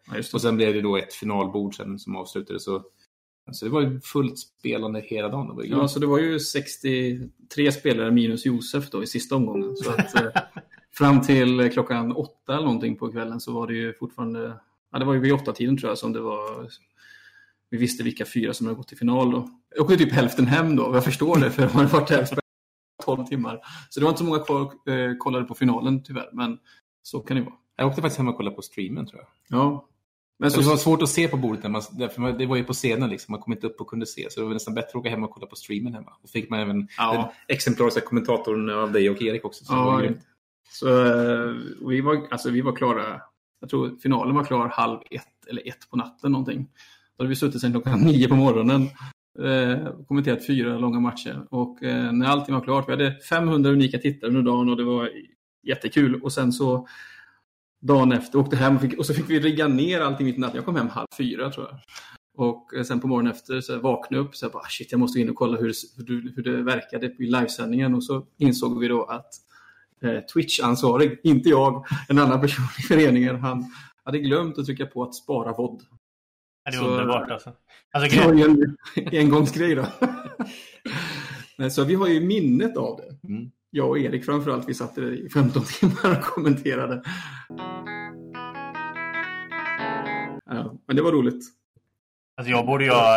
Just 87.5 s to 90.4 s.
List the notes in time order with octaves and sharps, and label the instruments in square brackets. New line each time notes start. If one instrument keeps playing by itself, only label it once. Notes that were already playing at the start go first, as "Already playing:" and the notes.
Already playing: [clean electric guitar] E2 B2
F#3
G#3
B3
C#4
D#4
E4
E4
F#4
E4
D#4
E4
D#2 C#3 E3 A3
G#3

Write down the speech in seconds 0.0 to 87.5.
Ja. Och sen blev det då ett finalbord sen som avslutades. Så, så det var ju fullt spelande hela dagen. Det var ju Ja, så det var ju 63 spelare minus Josef då i sista omgången. Så att, eh, fram till klockan åtta eller någonting på kvällen så var det ju fortfarande... Ja, det var ju vid åtta tiden tror jag som det var... Vi visste vilka fyra som hade gått till final då. Jag åkte typ hälften hem då, jag förstår det för man hade varit spelat 12 timmar. Så det var inte så många kvar eh, kollade på finalen tyvärr, men så kan det vara. Jag åkte faktiskt hem och kollade på streamen tror jag. Ja. Men Så det var svårt att se på bordet. När man, man, det var ju på scenen liksom. Man kom inte upp och kunde se. Så det var nästan bättre att åka hem och kolla på streamen hemma. Då fick man även Ja. en exemplariska kommentatorn av dig och Erik också. Så var Ja, grymt. så eh, vi, var, alltså, vi var klara. Jag tror finalen var klar halv ett eller ett på natten någonting. Då hade vi suttit sedan klockan nio på morgonen. Eh, kommenterat fyra långa matcher. Och eh, när allting var klart, vi hade 500 unika tittare under dagen och det var jättekul. Och sen så dagen efter åkte hem och, fick, och så fick vi rigga ner allting mitt i natten. Jag kom hem halv fyra tror jag. Och eh, sen på morgonen efter så vaknade jag upp och så bara, shit, jag måste in och kolla hur, det- hur, det- hur det verkade i livesändningen. Och så insåg vi då att eh, Twitch-ansvarig, inte jag, en annan person i föreningen, han hade glömt att trycka på att spara VOD. Det är Så- underbart alltså. alltså Det var ju en engångsgrej då. Så vi har ju minnet av det. Mm. Jag och Erik framförallt, vi satt i 15 timmar och kommenterade.